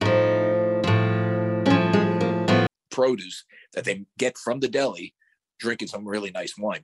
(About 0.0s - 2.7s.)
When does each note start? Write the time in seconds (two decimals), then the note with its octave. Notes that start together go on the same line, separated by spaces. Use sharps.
0.01 A2 F3 D#4
0.84 A2 F3
1.66 A2 C#4
1.70 F3
1.93 G#3
2.21 A#3
2.48 A2 F3 B3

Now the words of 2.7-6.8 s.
produce that they get from the deli, drinking some really nice wine.